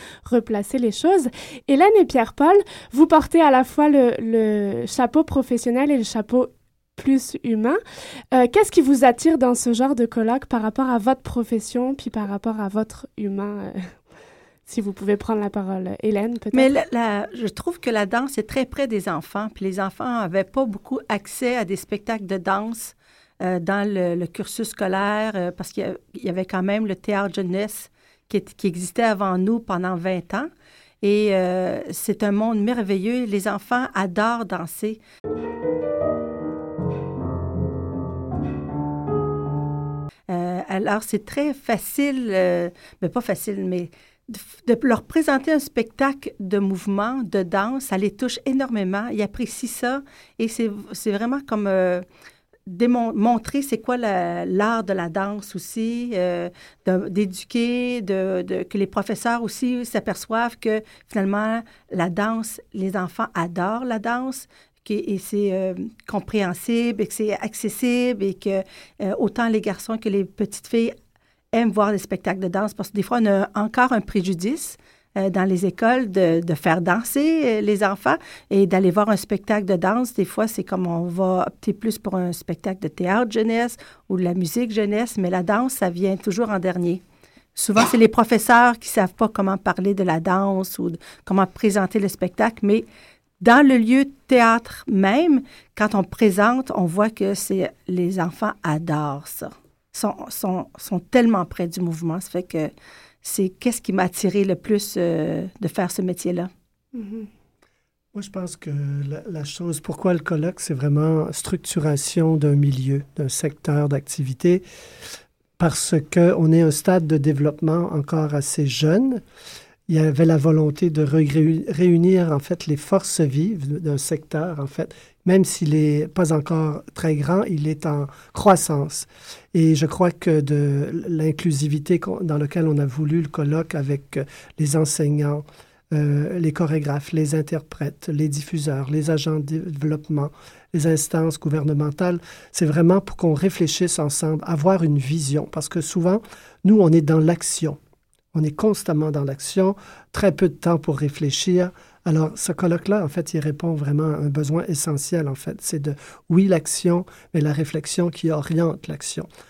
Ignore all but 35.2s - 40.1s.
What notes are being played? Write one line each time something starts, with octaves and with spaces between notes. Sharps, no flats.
D#2 A4
A#4
D#3 B4
D5
D#2 D#5
D#3
F#1
F2 C3
F#1
F2 C3
D2
D3
D2 G#4
D3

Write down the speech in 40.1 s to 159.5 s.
Euh, alors, c'est très facile, euh, mais pas facile, mais de, leur présenter un spectacle de mouvement, de danse, ça les touche énormément. Ils apprécient ça. Et c'est vraiment comme montrer c'est quoi la- l'art de la danse aussi, d'éduquer, de- que les professeurs aussi s'aperçoivent que finalement, la danse, les enfants adorent la danse. Et c'est euh, compréhensible et que c'est accessible et que euh, autant les garçons que les petites filles aiment voir des spectacles de danse parce que des fois, on a encore un préjudice euh, dans les écoles de, de faire danser euh, les enfants et d'aller voir un spectacle de danse. Des fois, c'est comme on va opter plus pour un spectacle de théâtre jeunesse ou de la musique jeunesse, mais la danse, ça vient toujours en dernier. Souvent, c'est les professeurs qui savent pas comment parler de la danse ou de- comment présenter le spectacle, mais dans le lieu théâtre même, quand on présente, on voit que c'est les enfants adorent ça. Sont, sont, sont tellement près du mouvement. Ça fait que c'est qu'est-ce qui m'a attiré le plus euh, de faire ce métier-là. Mhm. Moi, je pense que la, la chose, pourquoi le colloque, c'est vraiment structuration d'un milieu, d'un secteur d'activité, parce qu'on est un stade de développement encore assez jeune. Il y avait la volonté de réunir, en fait, les forces vives d'un secteur, en fait. Même s'il n'est pas encore très grand, il est en croissance. Et je crois que de l'inclusivité dans laquelle on a voulu le colloque avec euh, les enseignants, euh, les chorégraphes, les interprètes, les diffuseurs, les agents de développement, les instances gouvernementales, c'est vraiment pour qu'on réfléchisse ensemble, avoir une vision. Parce que souvent, nous, on est dans l'action. On est constamment dans l'action, très peu de temps pour réfléchir. Alors, ce colloque-là, en fait, il répond vraiment à un besoin essentiel, en fait. C'est de, oui, l'action, mais la réflexion qui oriente l'action.